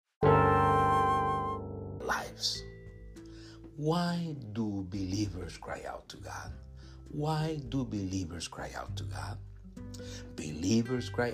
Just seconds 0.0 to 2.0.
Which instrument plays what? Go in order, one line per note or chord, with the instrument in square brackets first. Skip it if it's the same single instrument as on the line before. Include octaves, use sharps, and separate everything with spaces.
[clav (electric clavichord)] G1 D2 C#4 [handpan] A4 A#4 [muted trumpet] G5 [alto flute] C6